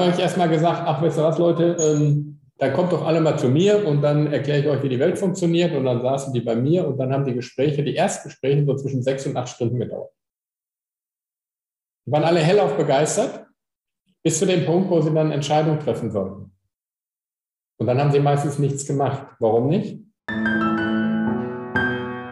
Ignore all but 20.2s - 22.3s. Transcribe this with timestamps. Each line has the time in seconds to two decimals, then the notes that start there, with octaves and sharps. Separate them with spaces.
20.28 A2 A6
20.46 G6
20.54 E3
20.61 E6
20.78 A2 F#6
21.02 E3
21.27 B2
21.75 B2 G6